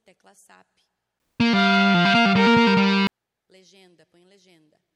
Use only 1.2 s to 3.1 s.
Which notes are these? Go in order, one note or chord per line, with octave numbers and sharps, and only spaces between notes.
A#3
G3 F5
F3
G3
A#3
G3
G3 A#4
A#3
A#3
G3
G3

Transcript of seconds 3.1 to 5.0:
Legenda, põe legenda.